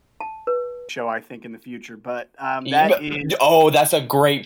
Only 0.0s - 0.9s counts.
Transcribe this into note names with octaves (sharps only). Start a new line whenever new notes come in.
A5
B4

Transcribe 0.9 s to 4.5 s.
show, I think, in the future. But um, that is oh, that's a great